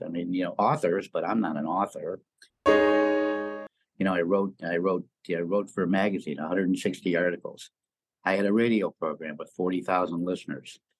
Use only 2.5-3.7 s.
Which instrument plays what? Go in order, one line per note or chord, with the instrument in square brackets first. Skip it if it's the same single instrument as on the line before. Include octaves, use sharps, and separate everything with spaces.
[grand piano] G#3 D#4 C#5